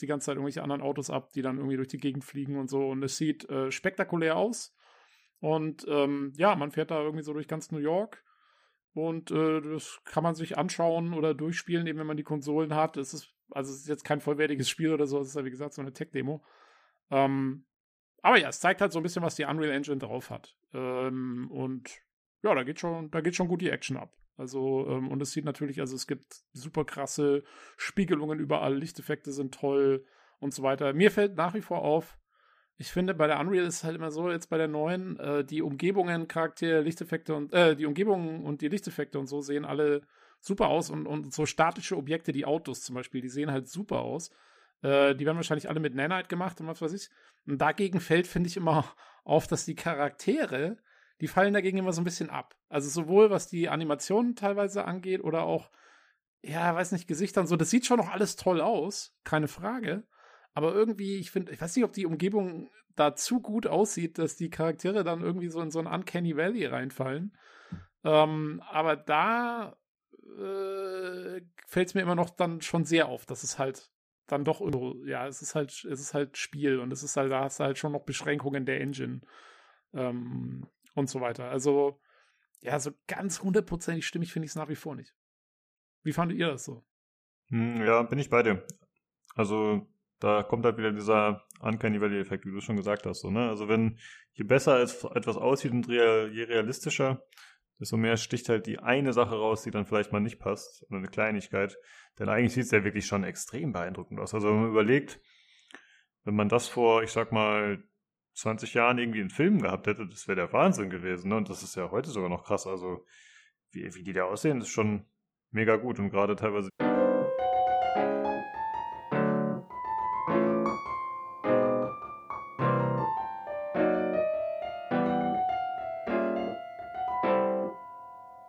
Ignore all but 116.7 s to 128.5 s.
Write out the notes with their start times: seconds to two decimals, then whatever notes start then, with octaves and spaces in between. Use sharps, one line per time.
116.79 D#3 G3 B3 D4 B4
116.95 C5
117.39 F#5
117.53 F#5
117.67 F#5
117.82 F5
117.95 G#3 C#4 E4 G#4 G5
118.24 G#5
118.54 A5
118.74 A#5
118.92 A#5
119.12 D3 F#3 A3
119.70 B5
119.85 A5
119.98 B5
120.13 C6
120.27 E3 A3 C#4 F4 C#6
120.47 D6
120.66 C#6
120.86 C6
121.44 B2 G#3 C4 D#4 G#4 D6
121.63 D6
121.82 D6
122.02 D6
122.30 C#6
122.59 C3 E3 G3 A#3 C6
122.79 A#5
122.98 A5
123.17 G5
123.47 D5
123.75 F#3 A#3 D#4 F#4 D5
123.95 D5
124.13 D#5
124.34 E5
124.62 F5
124.91 E3 G3 B3 G5
125.06 F#5
125.21 F#5
125.34 F#5
125.49 F5
125.78 E5
126.07 G3 A#3 C#4 F4 G#4 E5
126.36 F5
126.79 F5
126.94 F#5
127.08 B5
127.23 G3 C4 E4 A4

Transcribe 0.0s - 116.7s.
die ganze Zeit irgendwelche anderen Autos ab, die dann irgendwie durch die Gegend fliegen und so. Und es sieht äh, spektakulär aus. Und ähm, ja, man fährt da irgendwie so durch ganz New York. Und äh, das kann man sich anschauen oder durchspielen, eben wenn man die Konsolen hat. Es ist, also es ist jetzt kein vollwertiges Spiel oder so, es ist ja wie gesagt so eine Tech-Demo. Ähm, aber ja, es zeigt halt so ein bisschen, was die Unreal Engine drauf hat. Ähm, und ja, da geht schon, da geht schon gut die Action ab. Also, ähm, und es sieht natürlich, also es gibt super krasse Spiegelungen überall, Lichteffekte sind toll und so weiter. Mir fällt nach wie vor auf, ich finde, bei der Unreal ist es halt immer so, jetzt bei der neuen, äh, die Umgebungen, Charaktere, Lichteffekte und, äh, die Umgebungen und die Lichteffekte und so sehen alle super aus und, und so statische Objekte, die Autos zum Beispiel, die sehen halt super aus. Äh, die werden wahrscheinlich alle mit Nanite gemacht und was weiß ich. Und dagegen fällt, finde ich, immer auf, dass die Charaktere, die fallen dagegen immer so ein bisschen ab. Also sowohl was die Animationen teilweise angeht oder auch, ja, weiß nicht, Gesichtern so, das sieht schon noch alles toll aus, keine Frage. Aber irgendwie, ich finde, ich weiß nicht, ob die Umgebung da zu gut aussieht, dass die Charaktere dann irgendwie so in so ein Uncanny Valley reinfallen. Ähm, aber da äh, fällt es mir immer noch dann schon sehr auf, dass es halt dann doch ja, es ist halt, es ist halt Spiel und es ist halt, da hast du halt schon noch Beschränkungen der Engine ähm, und so weiter. Also, ja, so ganz hundertprozentig stimmig finde ich es nach wie vor nicht. Wie fandet ihr das so? Hm, ja, bin ich bei dir. Also, da kommt halt wieder dieser Uncanny Valley-Effekt, wie du schon gesagt hast. So, ne? Also, wenn je besser etwas aussieht und je realistischer, desto mehr sticht halt die eine Sache raus, die dann vielleicht mal nicht passt, oder eine Kleinigkeit. Denn eigentlich sieht es ja wirklich schon extrem beeindruckend aus. Also wenn man überlegt, wenn man das vor, ich sag mal, 20 Jahren irgendwie in Filmen gehabt hätte, das wäre der Wahnsinn gewesen. Ne? Und das ist ja heute sogar noch krass. Also wie, wie die da aussehen, ist schon mega gut. Und gerade teilweise